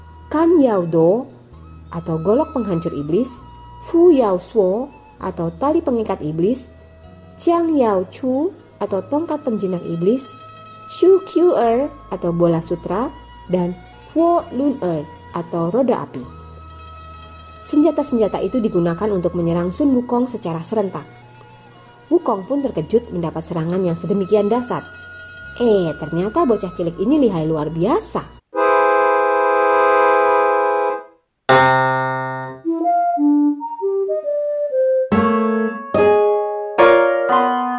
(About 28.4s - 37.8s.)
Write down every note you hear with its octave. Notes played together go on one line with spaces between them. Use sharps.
E4 G#4 B4 C5
C3
E4
F5
D4
A#5
G4
D#5
D5
C5
A3 A#3 C#5
G#4 D#5
F4 A#4 C#5 D5
B3 C6